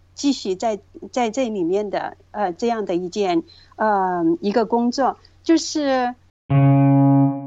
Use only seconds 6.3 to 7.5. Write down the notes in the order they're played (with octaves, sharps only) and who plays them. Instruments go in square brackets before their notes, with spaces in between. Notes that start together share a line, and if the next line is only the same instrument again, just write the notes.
[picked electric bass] C#3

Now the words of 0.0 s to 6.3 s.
继续在在这里面的，呃，这样的一件，呃，一个工作，就是，